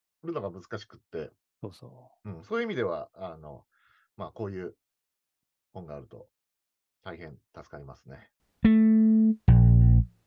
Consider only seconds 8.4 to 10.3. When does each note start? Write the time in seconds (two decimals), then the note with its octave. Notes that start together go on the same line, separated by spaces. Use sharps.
8.65 A3
9.48 A#1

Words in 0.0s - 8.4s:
るのが難しくって、そうそうん、そういう意味では、あの、まあこういう本があると、大変助かりますね。